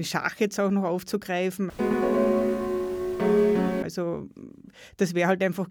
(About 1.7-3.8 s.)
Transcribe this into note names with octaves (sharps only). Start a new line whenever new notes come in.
G#3 B3 F#4
G#3 B3
A3 C#4
A3 C#4
F#3 A3 G#4
F#3 C#4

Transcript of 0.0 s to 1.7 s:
Schach jetzt auch noch aufzugreifen,